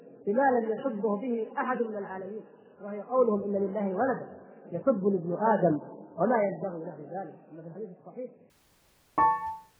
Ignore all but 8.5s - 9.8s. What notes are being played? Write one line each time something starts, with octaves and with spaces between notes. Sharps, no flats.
A5 C#6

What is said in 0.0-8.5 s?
بما لم يسبه به أحد من العالمين وهي قولهم إن لله ولدا. يسب ابن آدم وما ينبغي له ذلك. كما في الحديث الصحيح